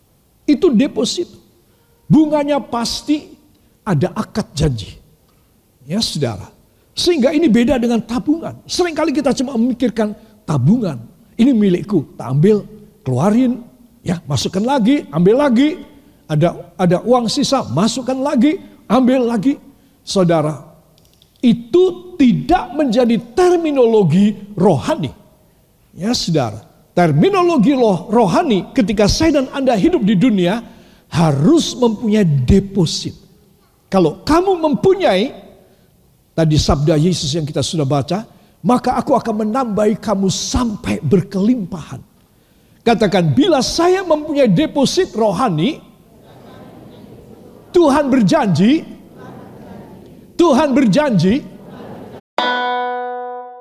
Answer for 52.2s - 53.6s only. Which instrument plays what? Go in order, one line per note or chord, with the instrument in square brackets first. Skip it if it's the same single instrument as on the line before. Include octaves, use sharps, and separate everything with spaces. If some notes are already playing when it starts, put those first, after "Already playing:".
[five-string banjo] B3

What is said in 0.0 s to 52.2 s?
Itu deposito. Bunganya pasti ada akad janji. Ya saudara. Sehingga ini beda dengan tabungan. Seringkali kita cuma memikirkan tabungan. Ini milikku. Tak ambil, keluarin, ya masukkan lagi, ambil lagi. Ada ada uang sisa, masukkan lagi, ambil lagi. Saudara, itu tidak menjadi terminologi rohani. Ya saudara, terminologi rohani ketika saya dan Anda hidup di dunia harus mempunyai deposit. Kalau kamu mempunyai Tadi sabda Yesus yang kita sudah baca, maka aku akan menambahi kamu sampai berkelimpahan. Katakan, bila saya mempunyai deposit rohani, Tuhan berjanji, Tuhan berjanji